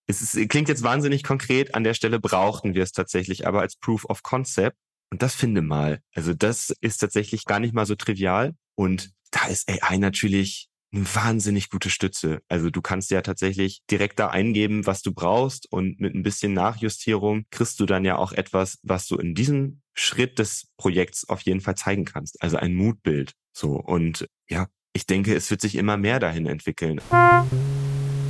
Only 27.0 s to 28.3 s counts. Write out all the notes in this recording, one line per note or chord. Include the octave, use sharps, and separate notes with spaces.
B2 F4
B2
C3
C3
C#3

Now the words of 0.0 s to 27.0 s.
Es ist, klingt jetzt wahnsinnig konkret, an der Stelle brauchten wir es tatsächlich, aber als Proof of Concept. Und das finde mal. Also das ist tatsächlich gar nicht mal so trivial. Und da ist AI natürlich wahnsinnig gute Stütze. Also du kannst ja tatsächlich direkt da eingeben, was du brauchst und mit ein bisschen Nachjustierung kriegst du dann ja auch etwas, was du in diesem Schritt des Projekts auf jeden Fall zeigen kannst. Also ein Mutbild. So und ja, ich denke, es wird sich immer mehr dahin entwickeln.